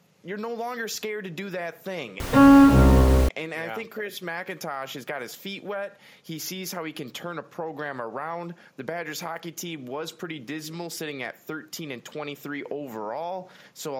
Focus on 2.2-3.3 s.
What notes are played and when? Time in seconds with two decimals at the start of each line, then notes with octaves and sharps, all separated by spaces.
2.33 C#4
2.72 C2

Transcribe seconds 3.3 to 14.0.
And yeah. I think Chris McIntosh has got his feet wet. He sees how he can turn a program around. The Badgers hockey team was pretty dismal, sitting at 13 and 23 overall, so a